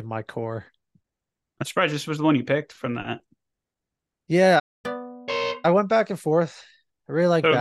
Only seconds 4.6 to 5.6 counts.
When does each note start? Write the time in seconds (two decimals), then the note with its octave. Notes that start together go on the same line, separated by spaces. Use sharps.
4.85 B3 D5
5.28 A#4 C#5 C6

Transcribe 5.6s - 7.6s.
I went back and forth. I really like that.